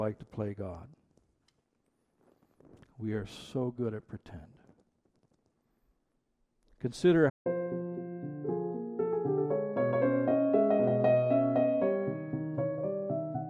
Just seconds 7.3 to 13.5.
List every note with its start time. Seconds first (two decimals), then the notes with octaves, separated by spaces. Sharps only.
7.46 F3 C5
7.71 F3
7.97 F3
8.22 D3
8.44 A4
8.48 F3 G#4
8.73 A#3
8.99 F3 A4
9.12 G#4
9.25 D3 G4
9.37 A4
9.50 G#3 C#5
9.76 B2 C#5
9.93 C#5
10.02 C#4 C5
10.28 C#4 D#5
10.53 G#3 E5
10.70 D#5
10.79 B2
10.87 D#5
11.04 B2 D#5
11.30 C#4 E5
11.56 B3 D#5
11.81 G3 C#5
12.07 D#3
12.33 D#3
12.58 D#3 C#5
12.78 C#5
12.83 G3 D5
13.09 D#3 E5
13.34 D#3 F#5